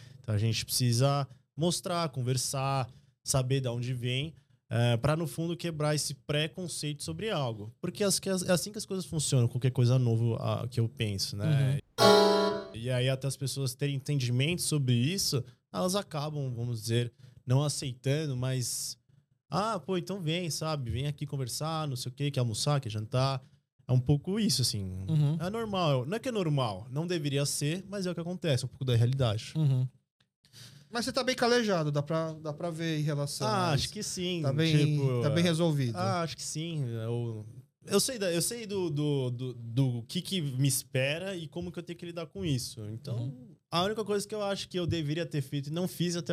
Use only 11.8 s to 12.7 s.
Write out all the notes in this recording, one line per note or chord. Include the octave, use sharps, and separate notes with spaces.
G3 D#4 E4 F#4 G#4 A#4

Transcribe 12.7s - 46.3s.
E aí até as pessoas terem entendimento sobre isso, elas acabam, vamos dizer, não aceitando, mas ah, pô, então vem, sabe? Vem aqui conversar, não sei o quê, quer almoçar, quer jantar. É um pouco isso, assim. Uhum. É normal. Não é que é normal, não deveria ser, mas é o que acontece, é um pouco da realidade. Uhum. Mas você tá bem calejado, dá pra, dá pra ver em relação Ah, acho que sim. Tá bem, tipo, tá bem resolvido. Ah, acho que sim. Eu, eu sei, da- eu sei do, do, do, do que, que me espera e como que eu tenho que lidar com isso. Então, Uhum. A única coisa que eu acho que eu deveria ter feito e não fiz até